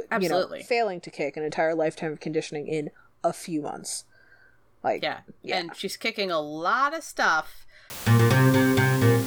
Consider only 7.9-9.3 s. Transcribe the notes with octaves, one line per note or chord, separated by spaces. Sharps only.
A#2
A#2
C3
C3
C3
A#2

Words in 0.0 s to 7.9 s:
you know, failing to kick an entire lifetime of conditioning in a few months. Like, yeah. Yeah. and she's kicking a lot of stuff